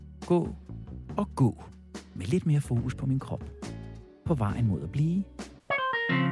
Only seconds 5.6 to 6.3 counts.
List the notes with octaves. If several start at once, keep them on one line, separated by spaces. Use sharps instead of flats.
C#5
C5
A#4
C#3 F3 C4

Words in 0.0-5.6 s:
gå og gå med lidt mere fokus på min krop. På vejen mod at blive